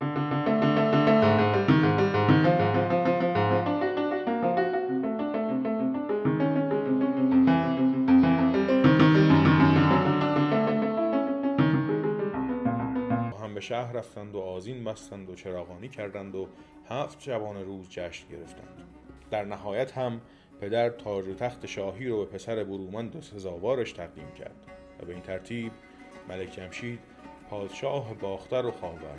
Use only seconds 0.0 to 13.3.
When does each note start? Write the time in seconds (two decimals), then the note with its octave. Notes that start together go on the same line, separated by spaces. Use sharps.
0.01 D3
0.16 D3
0.31 D3
0.46 A3
0.62 D3
0.76 A3
0.93 D3
1.07 A3
1.22 G#2
1.38 G#2
1.53 G3
1.68 D#3
1.83 G#2
1.98 G3
2.14 G#2
2.28 D#3
2.44 F3
2.59 G#2
2.74 F3
2.90 F3
3.05 F3
3.20 F3
3.35 G#2
3.51 F3
3.66 D4
3.81 F#4
3.97 D4
4.11 F#4
4.27 A#3
4.42 F3
4.57 F#4
4.73 F#4
4.88 C3
5.03 A3
5.19 D4
5.34 A3
5.49 C3
5.65 A3
5.79 C3
5.94 D4
6.09 G#3
6.25 D#3
6.40 C#4
6.56 C#4
6.71 G#3
6.85 C3
7.01 C#4
7.17 C3
7.31 F2
7.47 E3
7.62 C3
7.77 C3
7.93 C3
8.08 F2
8.23 E3
8.38 F2
8.54 G3
8.68 C4
8.84 D#3
8.99 D#3
9.15 G3
9.30 F#2
9.45 D#3
9.60 F#2
9.76 D3
9.91 F#3
10.05 D3
10.21 D4
10.36 D3
10.51 A3
10.67 A3
10.82 A3
10.97 E4
11.13 C#4
11.27 C#4
11.43 C#4
11.58 D#3
11.73 D#3
11.89 G#3
12.04 G#3
12.19 G3
12.34 C2
12.49 B3
12.65 A#2
12.79 C2
12.95 B3
13.10 A#2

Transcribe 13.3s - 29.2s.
هم به شهر رفتند و آزین بستند و چراغانی کردند و هفت شبانه روز جشن گرفتند. در نهایت هم پدر تاج و تخت شاهی رو به پسر برومند و سزاوارش تقدیم کرد و به این ترتیب ملک جمشید پادشاه باختر و خاور